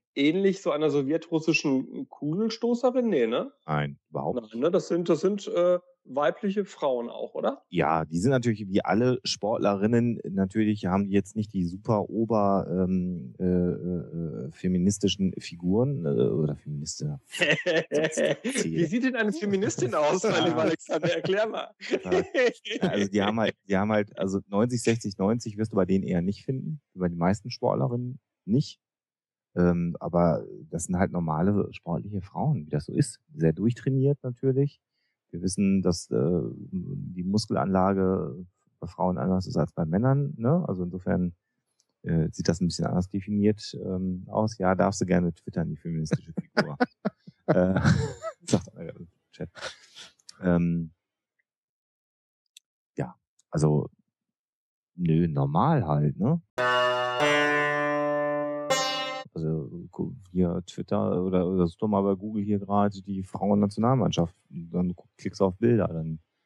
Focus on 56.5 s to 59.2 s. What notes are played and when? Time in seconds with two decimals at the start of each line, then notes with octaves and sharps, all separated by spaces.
56.58 B2
57.20 D3
58.70 C4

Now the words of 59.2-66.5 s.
Also hier Twitter oder, oder such doch mal bei Google hier gerade die Frauennationalmannschaft. Dann klickst du auf Bilder, dann